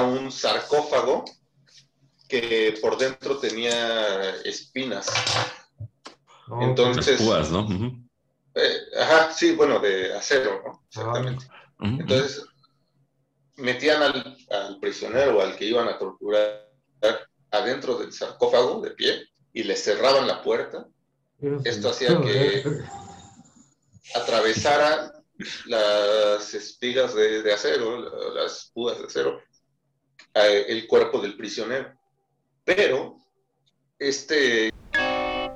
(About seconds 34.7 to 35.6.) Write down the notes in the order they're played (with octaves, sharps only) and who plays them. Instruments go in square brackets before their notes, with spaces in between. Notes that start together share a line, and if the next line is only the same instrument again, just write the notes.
[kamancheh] C4 D5 [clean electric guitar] D#4 F#4 [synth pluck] G#6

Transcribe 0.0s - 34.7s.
un sarcófago que por dentro tenía espinas. Entonces, púas, ¿no? Eh, ajá, sí, bueno, de acero, ¿no? Exactamente. Entonces, metían al, al, prisionero, al que iban a torturar, adentro del sarcófago de pie y le cerraban la puerta. Esto hacía que atravesara las espigas de, de acero, las púas de acero, el cuerpo del prisionero. Pero este